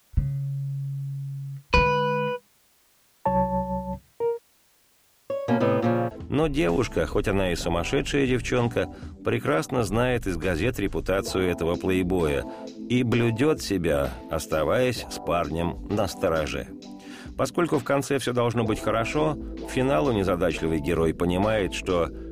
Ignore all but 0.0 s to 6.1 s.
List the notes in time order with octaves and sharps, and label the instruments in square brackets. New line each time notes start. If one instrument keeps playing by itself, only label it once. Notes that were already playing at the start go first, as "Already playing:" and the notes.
[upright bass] C#3
[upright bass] D3 G#3 [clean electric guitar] B4
[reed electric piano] C2 F#3 C#5 A5
A#4
[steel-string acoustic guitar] C#5
B2 A#3 C#4
A2 C3 B3 D#5
A#2 C#3 F3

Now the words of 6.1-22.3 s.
но девушка, хоть она и сумасшедшая девчонка, прекрасно знает из газет репутацию этого плейбоя и блюдет себя, оставаясь с парнем на стороже. Поскольку в конце все должно быть хорошо, к финалу незадачливый герой понимает, что